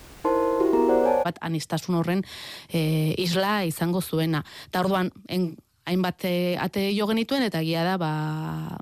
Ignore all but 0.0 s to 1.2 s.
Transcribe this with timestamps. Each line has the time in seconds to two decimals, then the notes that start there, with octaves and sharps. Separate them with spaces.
0.24 D#4 E4 A#4 C5 A5 C6
0.60 E4 F#4 G4
0.73 B3 G#4 A#4 A#5
0.89 C5 D5 F#5
1.04 C#5 G#5 A5